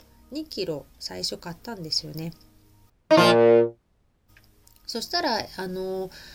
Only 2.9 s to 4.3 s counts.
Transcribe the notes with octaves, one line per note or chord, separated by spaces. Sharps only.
D#4
A#2 F3 F4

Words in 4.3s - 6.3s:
そしたらあの